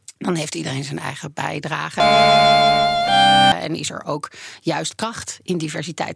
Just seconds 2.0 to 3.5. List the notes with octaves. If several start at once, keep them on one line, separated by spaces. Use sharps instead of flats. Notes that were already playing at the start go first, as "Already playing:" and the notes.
Already playing: D2 D3 G#3 F5
C3 G3 D4 G5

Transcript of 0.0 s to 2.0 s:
Dan heeft iedereen zijn eigen bijdrage.